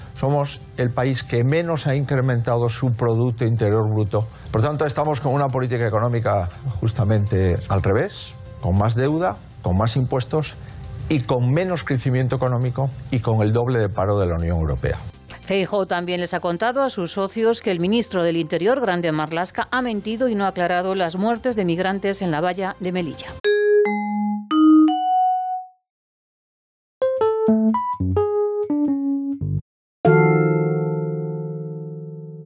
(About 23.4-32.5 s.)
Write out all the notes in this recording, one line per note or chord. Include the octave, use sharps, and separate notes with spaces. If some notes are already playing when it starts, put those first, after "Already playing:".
G#4
G#3
D#4
F#5
C5
A4
A3
B5
F#2
G#4
D4
C#4
G1
D#3 F3 F#4 A4 F5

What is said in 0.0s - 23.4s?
somos el país que menos ha incrementado su Producto Interior Bruto. Por tanto, estamos con una política económica justamente al revés, con más deuda, con más impuestos y con menos crecimiento económico y con el doble de paro de la Unión Europea. Feijóo también les ha contado a sus socios que el ministro del Interior, Grande Marlasca, ha mentido y no ha aclarado las muertes de migrantes en la valla de Melilla.